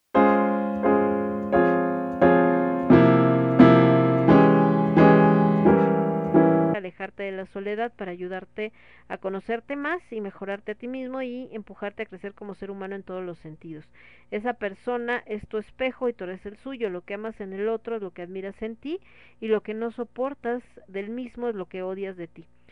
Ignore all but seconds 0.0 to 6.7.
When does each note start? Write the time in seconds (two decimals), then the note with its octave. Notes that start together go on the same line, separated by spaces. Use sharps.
0.14 G#3 C#4 F4 G#4 C5
0.83 G#3 C#4 F4 G#4 C5
1.52 F3 C4 F4 G#4 C#5
2.21 F3 C4 F4 G#4 C#5
2.90 C3 F3 A#3 E4
3.59 C3 F3 A#3 E4
4.28 E3 G#3 C#4 G4
4.97 E3 G#3 C#4 G4
5.65 E3 G3 C#4 E4 A#4
6.34 E3 G3 C#4 E4 A#4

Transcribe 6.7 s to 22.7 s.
alejarte de la soledad, para ayudarte a conocerte más y mejorarte a ti mismo y empujarte a crecer como ser humano en todos los sentidos. Esa persona es tu espejo y tú eres el suyo, lo que amas en el otro es lo que admiras en ti y lo que no soportas del mismo es lo que odias de ti.